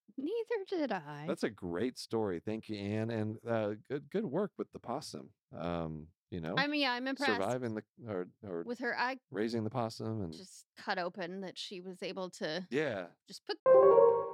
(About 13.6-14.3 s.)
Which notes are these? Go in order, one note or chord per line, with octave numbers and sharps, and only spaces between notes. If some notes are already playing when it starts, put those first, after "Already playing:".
C5
G4
C#5
A#4